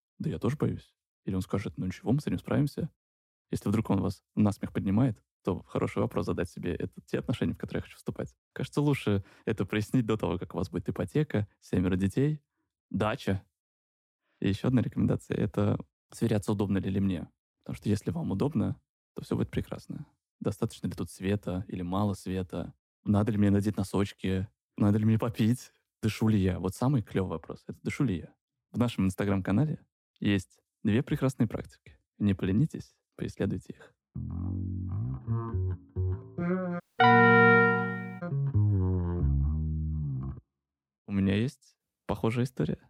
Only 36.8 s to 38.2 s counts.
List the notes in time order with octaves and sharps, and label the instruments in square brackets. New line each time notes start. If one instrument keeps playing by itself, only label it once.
[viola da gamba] A#2 F#3 [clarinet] A#4 [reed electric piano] F#5 B5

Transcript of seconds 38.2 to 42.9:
У меня есть похожая история.